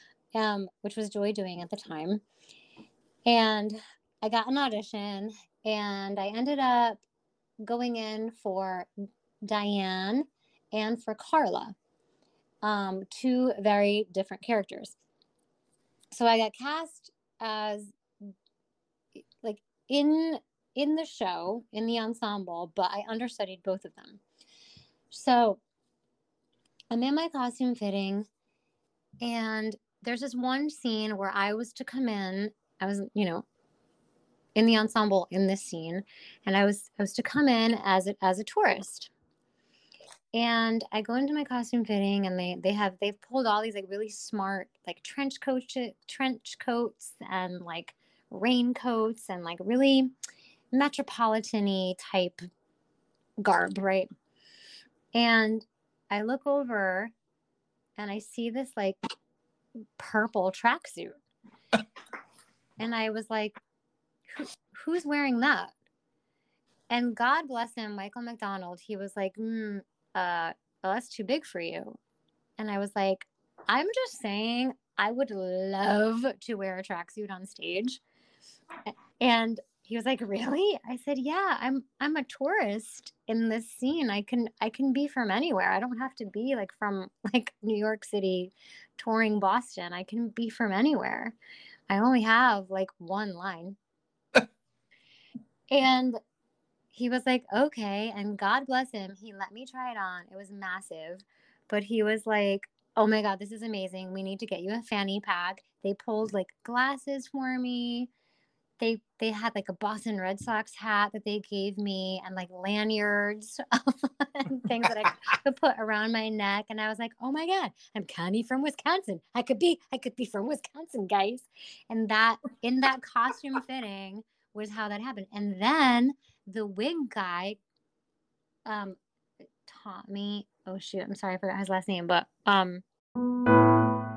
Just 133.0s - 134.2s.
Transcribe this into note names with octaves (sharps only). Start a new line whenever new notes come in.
B3
A2 B4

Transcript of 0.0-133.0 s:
um, which was Joy Dewing at the time. And I got an audition and I ended up going in for Diane and for Carla, um, two very different characters. So I got cast as like in in the show in the ensemble, but I understudied both of them. So I'm in my costume fitting, and there's this one scene where I was to come in. I was, you know, in the ensemble in this scene, and I was I was to come in as a, as a tourist. And I go into my costume fitting, and they they have they've pulled all these like really smart like trench coat trench coats and like raincoats and like really metropolitan-y type garb, right? And I look over and I see this like purple tracksuit. and I was like, Who, who's wearing that? And God bless him, Michael McDonald, he was like, mm, uh, well, that's too big for you. And I was like, I'm just saying, I would love to wear a tracksuit on stage. And he was like, "Really?" I said, "Yeah, I'm I'm a tourist in this scene. I can I can be from anywhere. I don't have to be like from like New York City touring Boston. I can be from anywhere. I only have like one line." and he was like, okay. And God bless him. He let me try it on. It was massive. But he was like, oh my God, this is amazing. We need to get you a fanny pack. They pulled like glasses for me. They they had like a Boston Red Sox hat that they gave me and like lanyards and things that I could put around my neck. And I was like, oh my God, I'm Connie from Wisconsin. I could be, I could be from Wisconsin, guys. And that in that costume fitting was how that happened. And then the wig guy um taught me oh shoot i'm sorry i forgot his last name but um